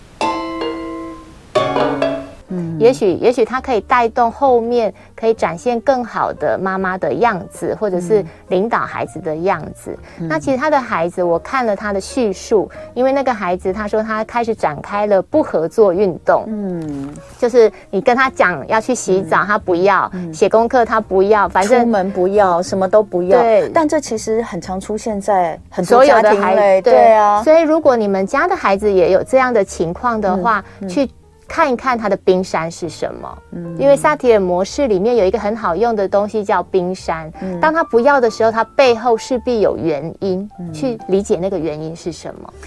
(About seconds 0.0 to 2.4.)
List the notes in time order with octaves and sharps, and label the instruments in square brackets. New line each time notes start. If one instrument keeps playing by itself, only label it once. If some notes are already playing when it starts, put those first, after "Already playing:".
[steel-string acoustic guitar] E4 C5 [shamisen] A5
[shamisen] A#4
[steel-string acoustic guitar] C#3 C#4 [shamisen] F#4 D5 D#5
[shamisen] D3 D#4 B4
E5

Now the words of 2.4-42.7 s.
嗯，也许也许他可以带动后面可以展现更好的妈妈的样子，或者是领导孩子的样子。那其实他的孩子。我看了他的叙述，因为那个孩子他说他开始展开了不合作运动，嗯，就是你跟他讲要去洗澡，嗯、他不要；写、嗯、功课他不要，反正出门不要，什么都不要。对，但这其实很常出现在很多家庭里，对，对啊。所以如果你们家的孩子也有这样的情况的话，去。看一看他的冰山是什么？嗯，因为萨提尔模式里面有一个很好用的东西叫冰山。嗯，当他不要的时候，他背后势必有原因，嗯，去理解那个原因是什么。